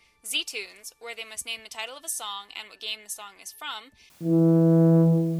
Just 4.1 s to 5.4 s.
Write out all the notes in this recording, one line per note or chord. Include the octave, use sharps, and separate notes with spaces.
E3